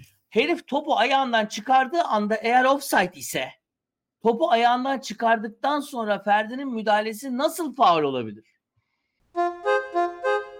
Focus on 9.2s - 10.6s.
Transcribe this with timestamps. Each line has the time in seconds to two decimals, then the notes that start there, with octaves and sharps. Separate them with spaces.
9.37 F4
9.65 G#4 C5
9.94 F4
10.24 G#4 C5